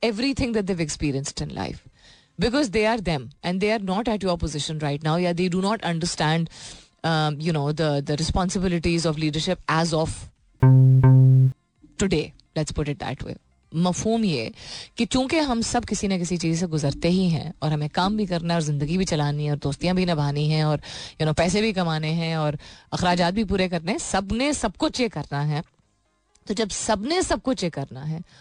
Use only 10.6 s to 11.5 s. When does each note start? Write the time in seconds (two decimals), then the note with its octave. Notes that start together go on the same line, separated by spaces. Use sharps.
10.63 C3
11.04 C3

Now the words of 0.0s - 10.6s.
everything that experienced in life are them and they are not at your position right now yeah they do not understand um, you know the the responsibilities of leadership as of